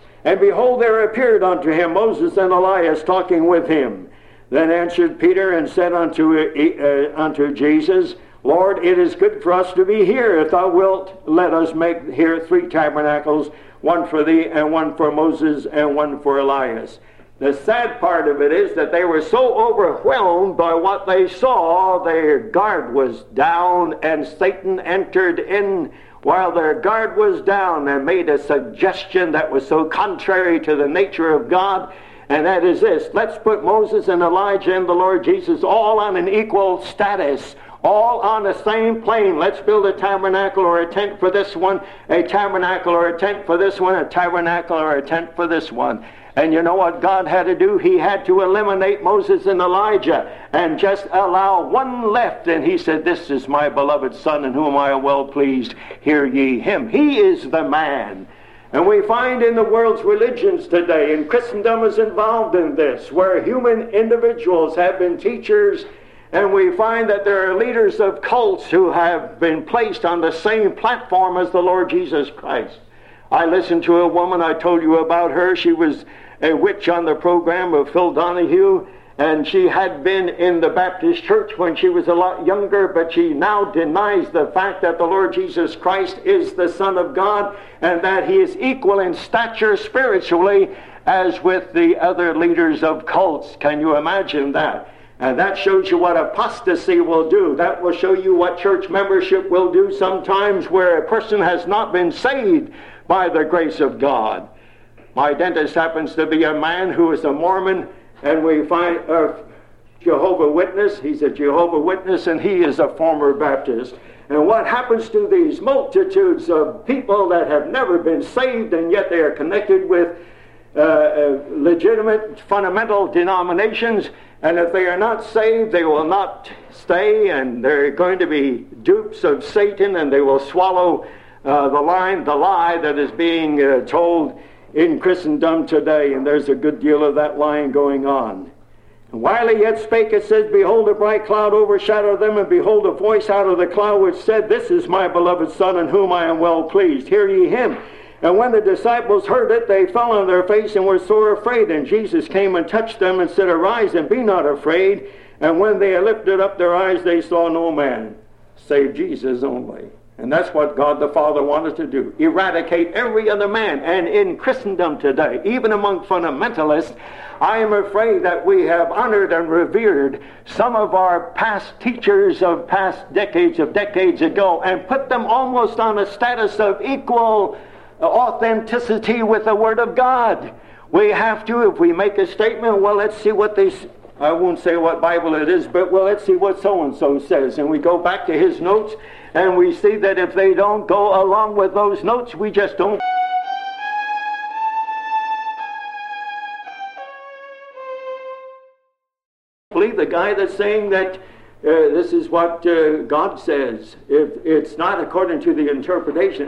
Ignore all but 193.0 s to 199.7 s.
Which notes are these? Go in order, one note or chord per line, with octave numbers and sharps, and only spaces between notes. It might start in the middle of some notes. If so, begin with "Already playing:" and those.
Already playing: F#5
G5
G#5
A5
A5
G#5
G5
C#5
C5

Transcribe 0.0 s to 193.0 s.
And behold, there appeared unto him Moses and Elias talking with him. Then answered Peter and said unto, uh, unto Jesus, Lord, it is good for us to be here. If thou wilt, let us make here three tabernacles, one for thee, and one for Moses, and one for Elias. The sad part of it is that they were so overwhelmed by what they saw, their guard was down, and Satan entered in while their guard was down and made a suggestion that was so contrary to the nature of God. And that is this let's put Moses and Elijah and the Lord Jesus all on an equal status all on the same plane. Let's build a tabernacle or a tent for this one, a tabernacle or a tent for this one, a tabernacle or a tent for this one. And you know what God had to do? He had to eliminate Moses and Elijah and just allow one left. And he said, This is my beloved Son in whom I am well pleased. Hear ye him. He is the man. And we find in the world's religions today, and Christendom is involved in this, where human individuals have been teachers and we find that there are leaders of cults who have been placed on the same platform as the Lord Jesus Christ. I listened to a woman, I told you about her. She was a witch on the program of Phil Donahue, and she had been in the Baptist church when she was a lot younger, but she now denies the fact that the Lord Jesus Christ is the Son of God and that he is equal in stature spiritually as with the other leaders of cults. Can you imagine that? And that shows you what apostasy will do. That will show you what church membership will do sometimes where a person has not been saved by the grace of God. My dentist happens to be a man who is a Mormon, and we find a Jehovah Witness. He's a Jehovah Witness, and he is a former Baptist. And what happens to these multitudes of people that have never been saved, and yet they are connected with uh, uh, legitimate fundamental denominations? And if they are not saved, they will not stay, and they're going to be dupes of Satan, and they will swallow uh, the line, the lie that is being uh, told in Christendom today. And there's a good deal of that lying going on. And while he yet spake, it says, Behold, a bright cloud overshadowed them, and behold, a voice out of the cloud which said, This is my beloved Son, in whom I am well pleased. Hear ye him. And when the disciples heard it, they fell on their face and were sore afraid. And Jesus came and touched them and said, Arise and be not afraid. And when they had lifted up their eyes, they saw no man save Jesus only. And that's what God the Father wanted to do eradicate every other man. And in Christendom today, even among fundamentalists, I am afraid that we have honored and revered some of our past teachers of past decades of decades ago and put them almost on a status of equal authenticity with the Word of God. We have to, if we make a statement, well, let's see what they, I won't say what Bible it is, but well, let's see what so and so says. And we go back to his notes, and we see that if they don't go along with those notes, we just don't